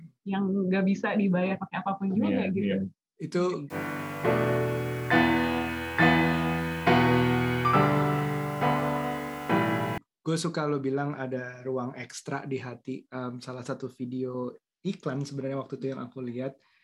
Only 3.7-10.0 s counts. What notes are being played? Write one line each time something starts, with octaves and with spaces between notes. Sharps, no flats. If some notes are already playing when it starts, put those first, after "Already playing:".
Already playing: G1 G2 E3 G3 B3
E2 B2 A3 D4
E2 E3 B3 A6
E2 E3 B3 A6
E2 B2 B3
D6
D2 D3 G3 E6
D2 D3 B3 D4 B5
B1 A2 E3 G3 B5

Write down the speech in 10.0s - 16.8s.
gue suka lo bilang ada ruang ekstra di hati. Um, salah satu video iklan sebenarnya waktu itu yang aku lihat